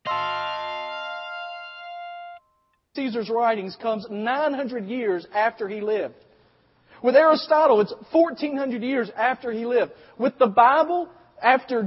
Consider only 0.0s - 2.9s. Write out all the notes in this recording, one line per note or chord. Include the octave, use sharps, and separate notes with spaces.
D#5 F5 A5 C6 E6